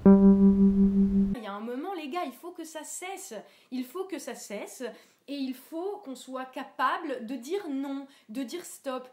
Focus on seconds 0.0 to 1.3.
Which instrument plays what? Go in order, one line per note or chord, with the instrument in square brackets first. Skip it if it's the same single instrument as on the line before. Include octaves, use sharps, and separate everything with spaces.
[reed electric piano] G3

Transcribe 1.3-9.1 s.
Il y a un moment, les gars, il faut que ça cesse. Il faut que ça cesse. Et il faut qu'on soit capable de dire non, de dire stop.